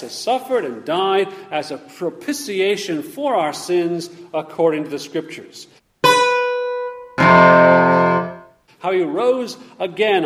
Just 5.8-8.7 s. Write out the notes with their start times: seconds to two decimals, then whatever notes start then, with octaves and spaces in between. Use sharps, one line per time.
6.04 B4
7.18 F2 A2 C3